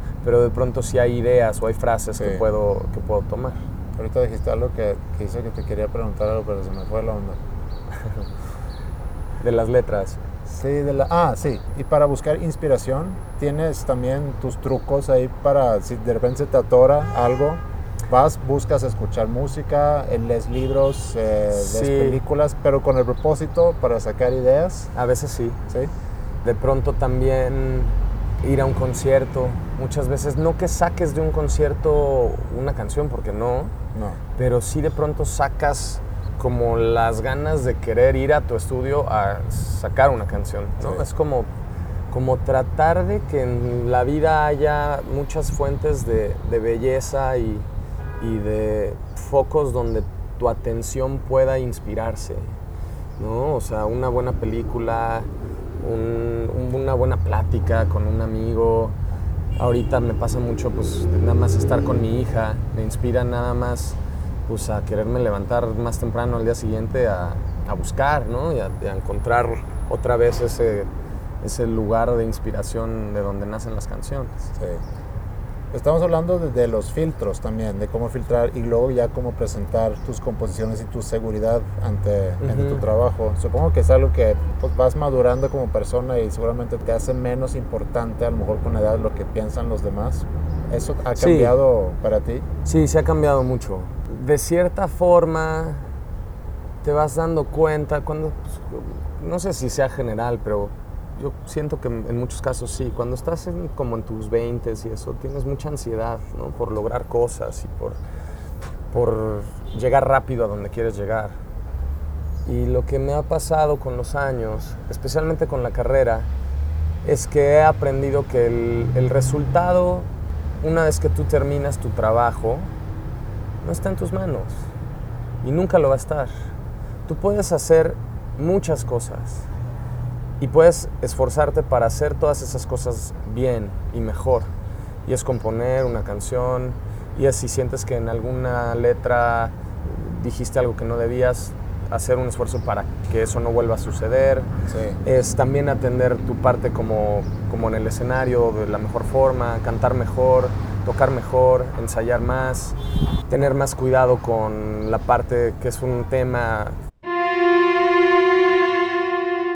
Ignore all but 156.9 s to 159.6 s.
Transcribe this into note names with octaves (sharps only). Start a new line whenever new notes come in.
F4 F#4